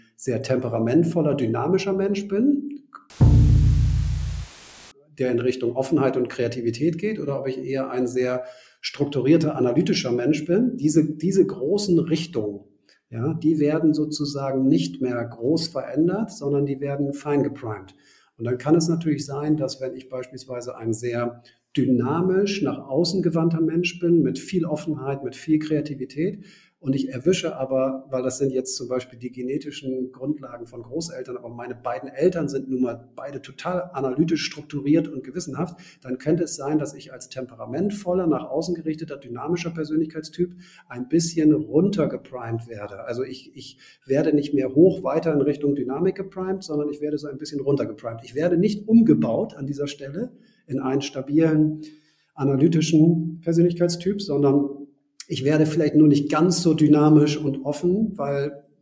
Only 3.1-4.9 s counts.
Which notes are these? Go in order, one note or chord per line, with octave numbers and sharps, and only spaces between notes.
A1 E2 A#2 D3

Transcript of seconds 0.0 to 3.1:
sehr temperamentvoller, dynamischer Mensch bin,